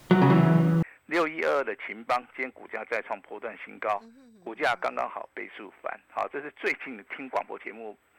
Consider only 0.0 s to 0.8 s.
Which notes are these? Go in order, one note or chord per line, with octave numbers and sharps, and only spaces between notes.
F#3
C#3
E3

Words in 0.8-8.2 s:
六一二二的秦邦今天股价再创波段新高，股价刚刚好倍数翻，好，这是最近的听广播节目。